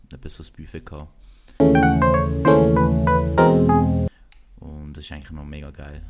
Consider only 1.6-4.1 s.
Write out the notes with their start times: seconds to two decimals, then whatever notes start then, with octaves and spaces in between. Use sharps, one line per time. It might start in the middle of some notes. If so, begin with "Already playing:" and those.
Already playing: D#2 C#3 E3 A3 C#4
1.75 G5
1.83 F#5
2.02 C5
2.14 C#5
2.45 D#2 C#3 E3 A3 C#4 C5
2.76 B4
3.07 B4
3.38 E2 B2 G#3 C4 A#4
3.69 G#4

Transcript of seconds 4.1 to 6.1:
Und das ist eigentlich noch mega geil.